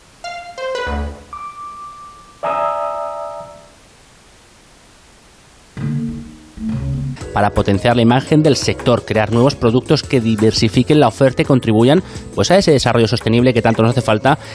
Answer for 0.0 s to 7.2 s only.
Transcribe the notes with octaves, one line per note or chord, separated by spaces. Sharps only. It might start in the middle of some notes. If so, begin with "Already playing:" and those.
F5
C5
B4
D2
D6
D5 E5 G#5 A#5 D#6 E6
D3 A#3
D#4
A3
C#2 C#3
B3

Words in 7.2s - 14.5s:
para potenciar la imagen del sector, crear nuevos productos que diversifiquen la oferta y contribuyan pues a ese desarrollo sostenible que tanto nos hace falta